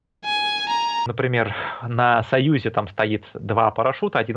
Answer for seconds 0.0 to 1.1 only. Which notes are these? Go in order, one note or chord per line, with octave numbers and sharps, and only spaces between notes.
G#5
A#5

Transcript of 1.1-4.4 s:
например, на Союзе там стоит два парашюта, один